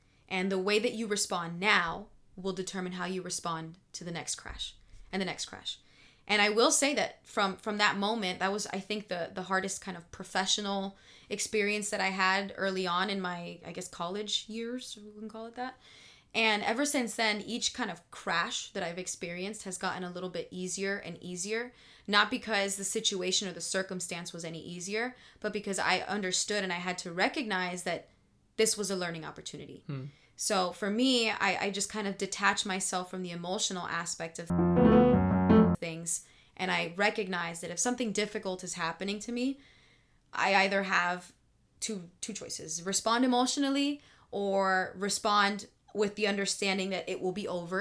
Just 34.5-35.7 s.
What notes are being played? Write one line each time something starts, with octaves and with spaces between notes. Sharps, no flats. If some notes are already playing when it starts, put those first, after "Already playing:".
Already playing: F2
F3
D2 B3
A3
D2 B3
F#2
F#2
F2 A3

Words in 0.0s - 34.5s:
and the way that you respond now will determine how you respond to the next crash and the next crash and i will say that from from that moment that was i think the the hardest kind of professional experience that i had early on in my i guess college years we can call it that and ever since then, each kind of crash that I've experienced has gotten a little bit easier and easier. Not because the situation or the circumstance was any easier, but because I understood and I had to recognize that this was a learning opportunity. Hmm. So for me, I, I just kind of detach myself from the emotional aspect of